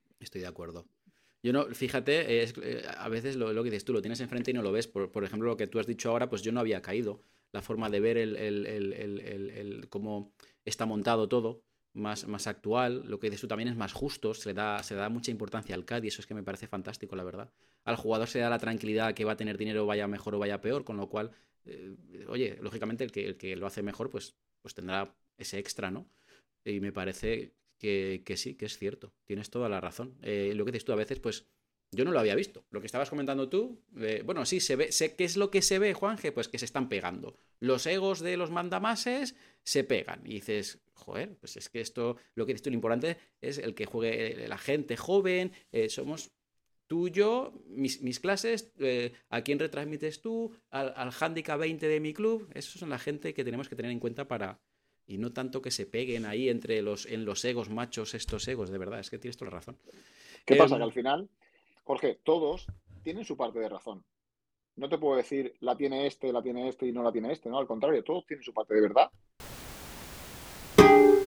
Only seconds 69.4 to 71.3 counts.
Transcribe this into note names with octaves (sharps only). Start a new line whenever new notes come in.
D4 G4 G#4